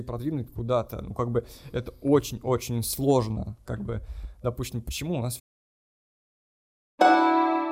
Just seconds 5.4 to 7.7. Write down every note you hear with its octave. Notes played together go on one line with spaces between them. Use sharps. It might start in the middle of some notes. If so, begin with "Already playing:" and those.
D4 E4 F#4 F#5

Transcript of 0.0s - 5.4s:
и продвинуть куда-то. Ну, как бы это очень-очень сложно. Как бы, допустим, почему у нас